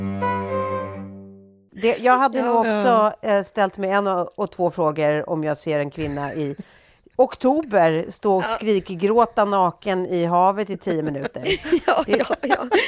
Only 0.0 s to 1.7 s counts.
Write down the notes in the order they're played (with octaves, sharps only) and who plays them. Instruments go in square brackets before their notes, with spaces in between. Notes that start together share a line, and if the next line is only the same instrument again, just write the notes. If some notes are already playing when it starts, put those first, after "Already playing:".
Already playing: [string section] G2
[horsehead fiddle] B4
C5